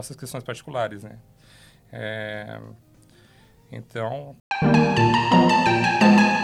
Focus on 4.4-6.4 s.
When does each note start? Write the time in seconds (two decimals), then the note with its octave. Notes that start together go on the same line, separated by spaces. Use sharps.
4.51 G5
4.62 D#3 G3 A#3
4.74 G#5
4.97 A#2 A5
5.14 A#5
5.31 F3 G#3 B3 A#5
5.49 A5
5.66 A#2 G5
5.84 G#5
6.01 F3 G#3 B3 A5
6.18 G#5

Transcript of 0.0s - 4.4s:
nossas questões particulares, né? É, então,